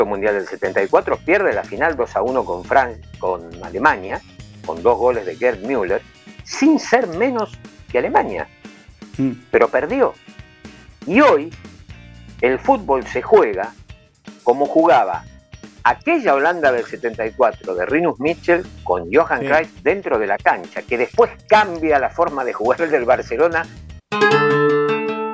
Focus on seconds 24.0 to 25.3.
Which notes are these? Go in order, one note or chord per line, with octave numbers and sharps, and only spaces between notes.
G#3
G#4
D3 A4
D3
D3
A3
A3